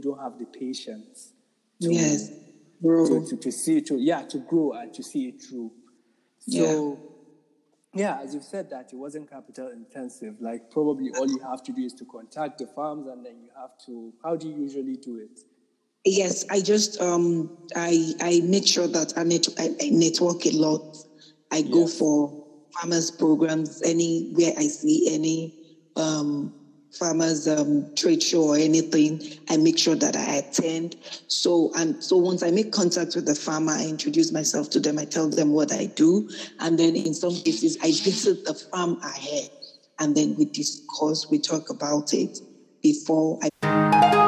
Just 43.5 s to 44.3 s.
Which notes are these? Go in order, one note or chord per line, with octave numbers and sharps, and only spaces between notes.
G#2 D#3 G#3 D#4
G#5
F5
G#4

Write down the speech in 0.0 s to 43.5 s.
don't have the patience to yes. grow. To, to, to see to yeah, to grow and to see it through. So yeah. yeah, as you said that it wasn't capital intensive. Like probably all you have to do is to contact the farms and then you have to how do you usually do it? Yes, I just um I I make sure that I, net, I, I network a lot. I yes. go for farmers programs anywhere I see any um, farmers um, trade show or anything, I make sure that I attend. So and so once I make contact with the farmer, I introduce myself to them. I tell them what I do, and then in some cases I visit the farm ahead, and then we discuss, we talk about it before I